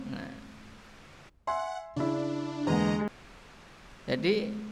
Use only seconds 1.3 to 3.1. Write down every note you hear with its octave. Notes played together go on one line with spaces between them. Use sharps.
E5 F#5 G#5 C6
C#3 D4 E4
E2 D3 G#3 A#3 D#5 A#5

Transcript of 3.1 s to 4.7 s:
jadi